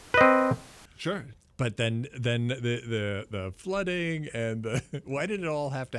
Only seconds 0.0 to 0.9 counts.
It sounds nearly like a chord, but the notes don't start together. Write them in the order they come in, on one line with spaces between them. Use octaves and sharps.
B4 D#5 C4